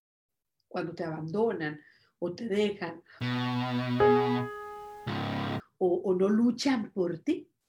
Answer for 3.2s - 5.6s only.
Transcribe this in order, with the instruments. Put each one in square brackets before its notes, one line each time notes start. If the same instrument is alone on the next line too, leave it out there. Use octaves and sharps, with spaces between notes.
[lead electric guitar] B2
[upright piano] G#4
[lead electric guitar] C#2 G#2